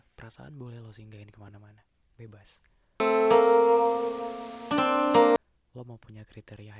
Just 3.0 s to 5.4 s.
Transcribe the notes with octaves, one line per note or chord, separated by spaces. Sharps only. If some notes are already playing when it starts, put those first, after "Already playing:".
Already playing: A3 C4
A#3
D4
C4
A#3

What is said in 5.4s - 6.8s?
Lo mau punya kriteria